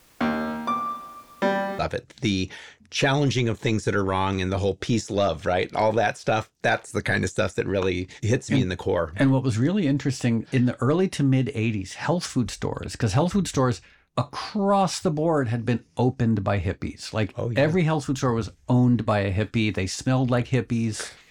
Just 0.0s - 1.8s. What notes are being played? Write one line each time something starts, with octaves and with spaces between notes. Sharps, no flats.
D#2
D6
G3